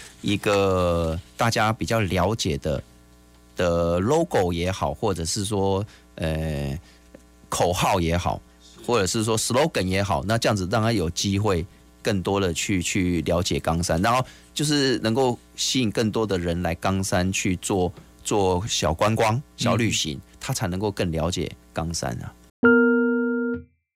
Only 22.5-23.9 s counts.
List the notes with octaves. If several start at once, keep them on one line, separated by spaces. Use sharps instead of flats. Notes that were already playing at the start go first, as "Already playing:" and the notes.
B3 A#4 F6